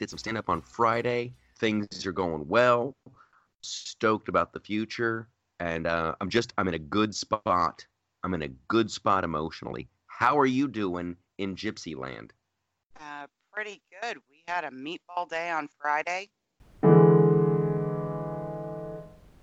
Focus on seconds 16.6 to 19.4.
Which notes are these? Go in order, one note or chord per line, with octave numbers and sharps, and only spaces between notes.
D3 E3 G#3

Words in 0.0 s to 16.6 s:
Did some stand up on Friday. Things are going well. Stoked about the future, and uh, I'm just I'm in a good spot. I'm in a good spot emotionally. How are you doing in Gypsy Land? Uh, pretty good. We had a meatball day on Friday.